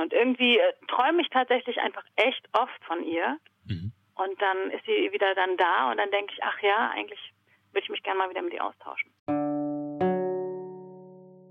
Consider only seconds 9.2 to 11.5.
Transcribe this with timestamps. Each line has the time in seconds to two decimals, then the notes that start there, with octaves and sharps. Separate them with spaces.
9.28 D3
10.01 F#3